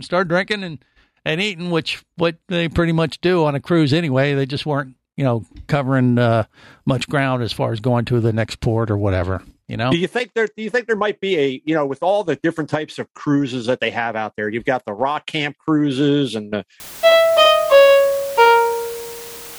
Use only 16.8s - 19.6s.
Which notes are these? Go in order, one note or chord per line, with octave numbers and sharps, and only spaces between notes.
E5
D#5
C#5
A#4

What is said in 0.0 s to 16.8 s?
started drinking and and eating, which what they pretty much do on a cruise anyway. They just weren't." You know, covering uh, much ground as far as going to the next port or whatever. You know, Do you think there? Do you think there might be a you know with all the different types of cruises that they have out there? You've got the rock camp cruises and the